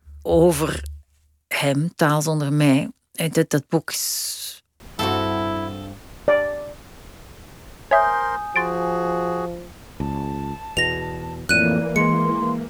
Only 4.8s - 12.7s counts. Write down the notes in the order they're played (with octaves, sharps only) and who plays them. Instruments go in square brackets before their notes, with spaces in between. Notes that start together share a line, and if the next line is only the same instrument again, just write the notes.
[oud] G2 C4 F#4 [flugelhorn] E4 [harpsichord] A4
[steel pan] D5
[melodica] A#4 C5 C6 [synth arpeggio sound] C#5 E5 [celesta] G#5 D#6 G6
[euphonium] F3 [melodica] F#4 G#4 [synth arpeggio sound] C6 A6 D7
[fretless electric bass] C#2 [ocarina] A5
[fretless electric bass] E2 B2 [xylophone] A#6 F7
[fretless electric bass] F2 A2 [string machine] E3 A#3 [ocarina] D5 [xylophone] F#6 D#7
[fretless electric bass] G#3 [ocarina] C6 [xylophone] C#7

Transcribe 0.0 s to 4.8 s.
over hem, Taal zonder mij. Dat, dat boek is